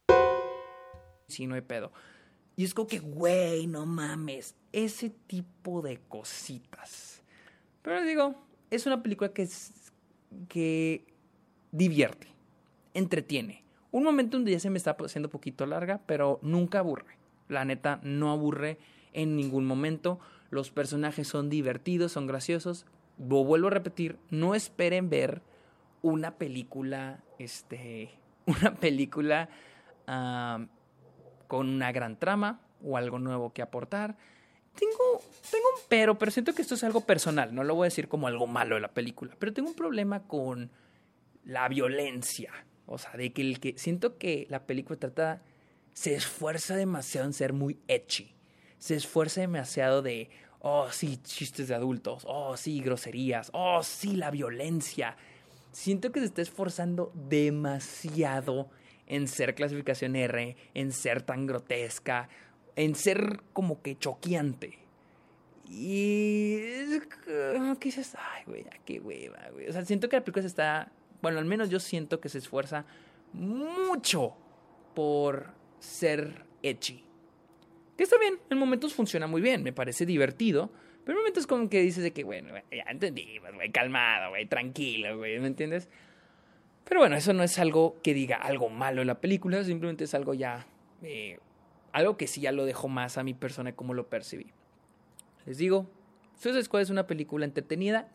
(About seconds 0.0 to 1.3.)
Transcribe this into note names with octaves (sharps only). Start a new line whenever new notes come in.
F#4 B4 C5